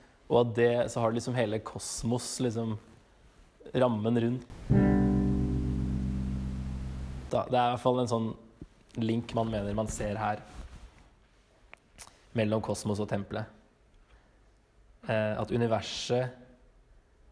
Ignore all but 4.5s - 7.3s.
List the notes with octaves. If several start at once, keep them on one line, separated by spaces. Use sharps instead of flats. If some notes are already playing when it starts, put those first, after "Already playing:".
C2 B2 D3 G3